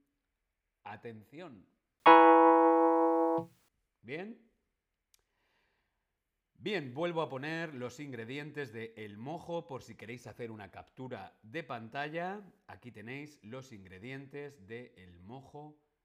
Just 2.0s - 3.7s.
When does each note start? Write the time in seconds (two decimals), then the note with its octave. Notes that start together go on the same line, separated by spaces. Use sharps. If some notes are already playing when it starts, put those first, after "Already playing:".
2.06 E4 B4 E5 G#5 A#5 C#6